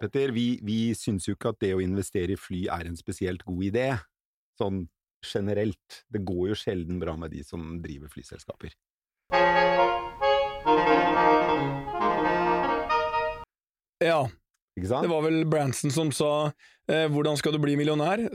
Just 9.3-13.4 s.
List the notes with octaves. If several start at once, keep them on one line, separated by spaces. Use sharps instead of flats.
F3 G#4 C#5
G#4 C#5
C#5
F4 A#4
G#4 C#5
D#3 F4 A#4
F3
D#3 C#4 F4
F3
D#3
F3 A#3 D#4
D#3
F3
D#3
C#3
G#4
F4
G#3 A#3 D#4
F3
D#3
F3 A#3 D#4
F4
A#3 D#4
C#4
A#3 D#4
A#4 D#5
A#4 D#5